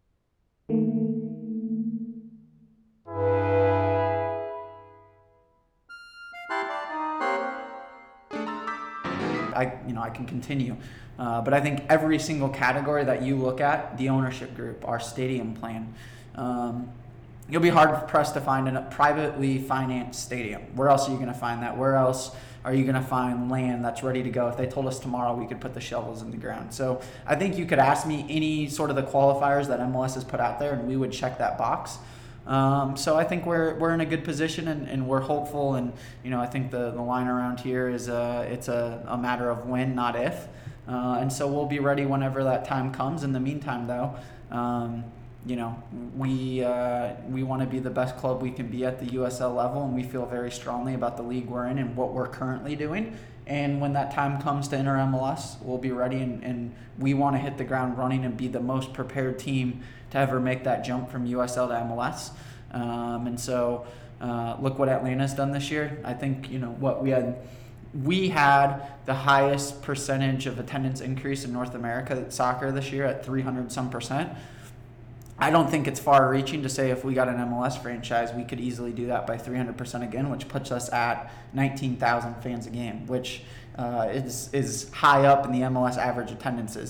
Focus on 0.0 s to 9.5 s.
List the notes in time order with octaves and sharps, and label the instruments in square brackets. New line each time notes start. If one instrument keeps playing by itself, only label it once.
[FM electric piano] D#3 A3 A#3
[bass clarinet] G2 [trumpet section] E4 G#4 B4
[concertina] F6
F5
E4 G4 A5 C6 F#6
D5 A5
D#4
A#3 C4 G4 C#5 C6 F#6
[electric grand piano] A3 D4 G#4
A#5 C6 E6 A6
D6 E6 G6 B6
G1 F#2 F3
B2 D#3 E3 G#3 A#3 F#4
E4 D#6 B6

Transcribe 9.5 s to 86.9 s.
I you know I can continue, uh, but I think every single category that you look at, the ownership group, our stadium plan. Um, you'll be hard pressed to find a privately financed stadium. Where else are you going to find that? Where else are you going to find land that's ready to go? If they told us tomorrow we could put the shovels in the ground. So I think you could ask me any sort of the qualifiers that MLS has put out there, and we would check that box. Um, so I think we're, we're in a good position and, and we're hopeful. And, you know, I think the, the line around here is uh, it's a, a matter of when, not if. Uh, and so we'll be ready whenever that time comes. In the meantime, though, um, you know, we uh, we want to be the best club we can be at the USL level, and we feel very strongly about the league we're in and what we're currently doing. And when that time comes to enter MLS, we'll be ready, and, and we want to hit the ground running and be the most prepared team to ever make that jump from USL to MLS. Um, and so, uh, look what Atlanta's done this year. I think you know what we had we had the highest percentage of attendance increase in North America at soccer this year at 300 some percent. I don't think it's far reaching to say if we got an MLS franchise, we could easily do that by 300% again, which puts us at 19,000 fans a game, which uh, is, is high up in the MLS average attendances.